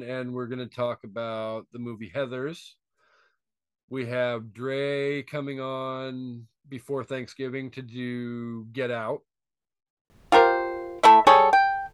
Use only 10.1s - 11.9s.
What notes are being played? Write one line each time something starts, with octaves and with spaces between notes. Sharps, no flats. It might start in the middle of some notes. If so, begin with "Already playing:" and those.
F4 G4 A#4 C5
A3 E4 E5
G3 G#4 A4 C#5
G5